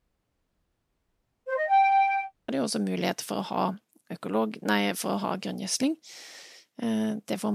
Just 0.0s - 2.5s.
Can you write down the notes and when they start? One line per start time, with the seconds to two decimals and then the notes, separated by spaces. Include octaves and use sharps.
1.47 C5
1.57 D#5
1.67 G5